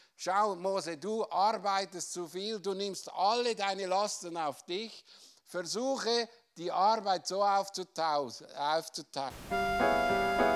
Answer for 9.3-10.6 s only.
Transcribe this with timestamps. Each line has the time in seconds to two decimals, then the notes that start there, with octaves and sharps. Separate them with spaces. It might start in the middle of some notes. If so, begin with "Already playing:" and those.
9.51 G3 F5
9.80 B3 E4 G#4 C#5
10.09 G3
10.39 B3 E4 G#4 C#5